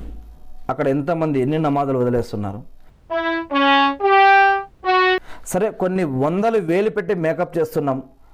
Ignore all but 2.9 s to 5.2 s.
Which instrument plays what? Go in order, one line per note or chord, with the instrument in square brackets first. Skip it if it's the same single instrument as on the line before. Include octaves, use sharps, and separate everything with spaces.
[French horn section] E4
C#4
G4
F#4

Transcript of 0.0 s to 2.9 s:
అక్కడ ఎంతమంది ఎన్ని నమాజులు వదిలేస్తున్నారు?